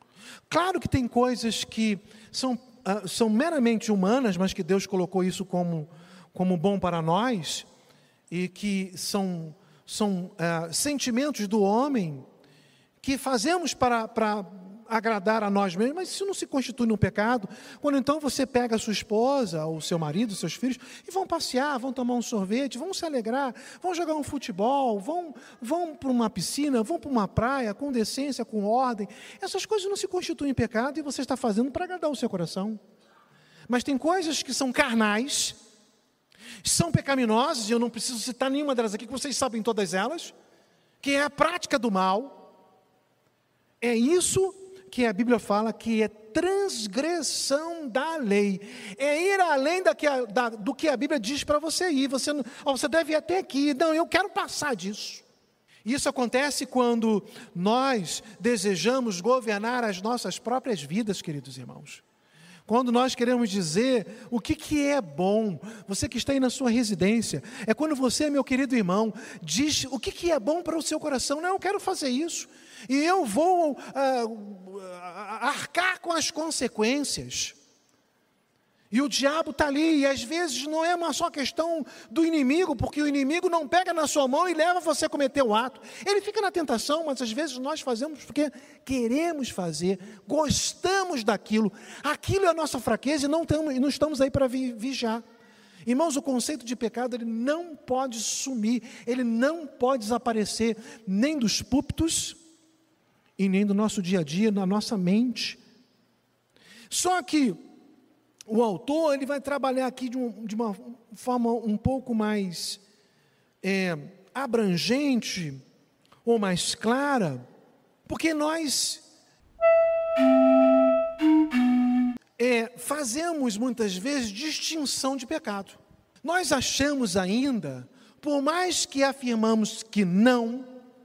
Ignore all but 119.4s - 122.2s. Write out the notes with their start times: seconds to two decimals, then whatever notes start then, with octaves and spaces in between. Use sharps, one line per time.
119.61 E5
120.17 C4
121.20 D#4
121.52 B3